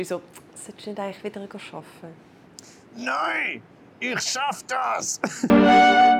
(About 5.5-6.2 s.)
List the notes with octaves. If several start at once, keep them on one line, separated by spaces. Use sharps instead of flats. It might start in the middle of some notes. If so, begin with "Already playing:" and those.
Already playing: G3 A#3 D4
F#5